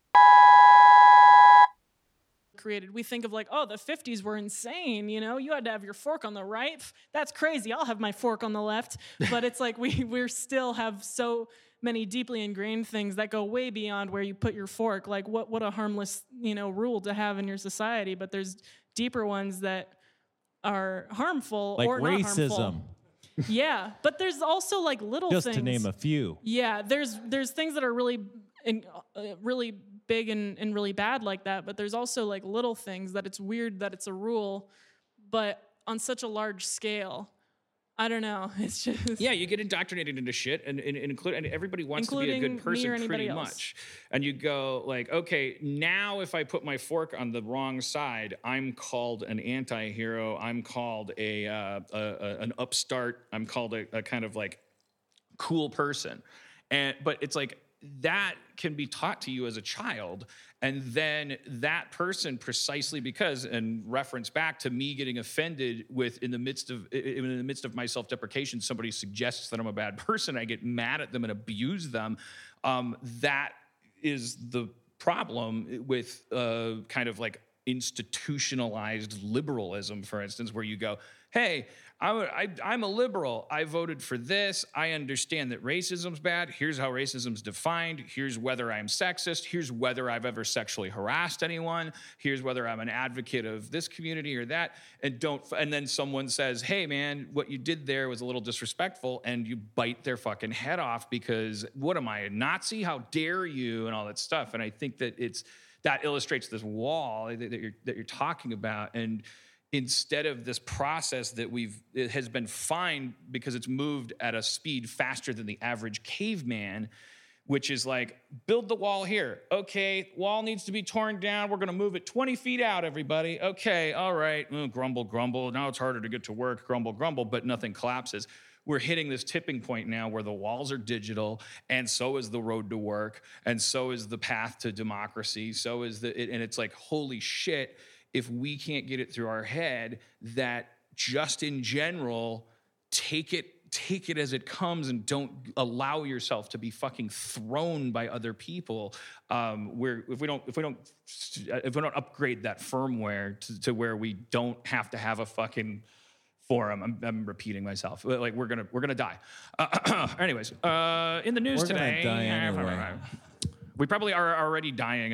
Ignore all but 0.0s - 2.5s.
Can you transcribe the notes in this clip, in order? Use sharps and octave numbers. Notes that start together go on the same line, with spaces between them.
G#5 B5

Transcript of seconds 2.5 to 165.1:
created. We think of like oh the 50s were insane you know? You had to have your fork on the right. That's crazy. I'll have my fork on the left. But it's like we we're still have so many deeply ingrained things that go way beyond where you put your fork. Like what what a harmless you know rule to have in your society. But there's deeper ones that are harmful Like or not racism, harmful. yeah but there's also like little just things to name a few. yeah, there's there's things that are really in, uh, really big and, and really bad like that, but there's also like little things that it's weird that it's a rule, but on such a large scale. I don't know. It's just Yeah, you get indoctrinated into shit, and, and, and include and everybody wants to be a good person pretty else. much. And you go like, okay, now if I put my fork on the wrong side, I'm called an anti-hero. I'm called a, uh, a, a an upstart. I'm called a, a kind of like cool person. And but it's like that can be taught to you as a child and then that person precisely because and reference back to me getting offended with in the midst of in the midst of my self-deprecation somebody suggests that I'm a bad person I get mad at them and abuse them um, that is the problem with uh, kind of like institutionalized liberalism, for instance, where you go, hey, I'm a, I, I'm a liberal. I voted for this. I understand that racism's bad. Here's how racism's defined. Here's whether I'm sexist. Here's whether I've ever sexually harassed anyone. Here's whether I'm an advocate of this community or that. And don't, and then someone says, hey, man, what you did there was a little disrespectful. And you bite their fucking head off because what am I, a Nazi? How dare you? And all that stuff. And I think that it's, that illustrates this wall that, you're that you're talking about. And instead of this process that we've it has been fine because it's moved at a speed faster than the average caveman which is like build the wall here. Okay wall needs to be torn down. We're going to move it 20 feet out everybody. Okay all right. Mm, grumble grumble. Now it's harder to get to work. Grumble grumble but nothing collapses we're hitting this tipping point now where the walls are digital and so is the road to work and so is the path to democracy. So is the and it's like holy shit if we can't get it through our head that just in general take it take it as it comes and don't allow yourself to be fucking thrown by other people. Um, where if we don't if we don't if we don't upgrade that firmware to, to where we don't have to have a fucking forum. I'm, I'm repeating myself. Like we're gonna we're gonna die. Uh, anyways, uh, in the news We're today, die anyway. we probably are already dying.